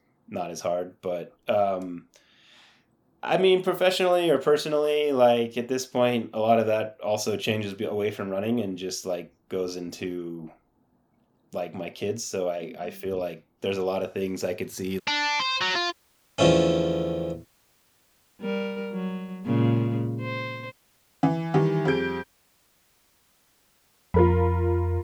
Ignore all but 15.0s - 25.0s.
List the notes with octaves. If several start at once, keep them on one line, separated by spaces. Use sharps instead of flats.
D4
C5
F#3
F4
E2 D3 F3 A3 C#4
G3 A#4
F#3
A#2 C#3 G#3
C5
E3
D#3 E3 G3
F2 G3 G#4 G6 D7
F2 F4 A#4 B5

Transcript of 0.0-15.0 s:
not as hard. But um, I mean, professionally or personally, like at this point, a lot of that also changes away from running and just like goes into like my kids. So I, I feel like there's a lot of things I could see.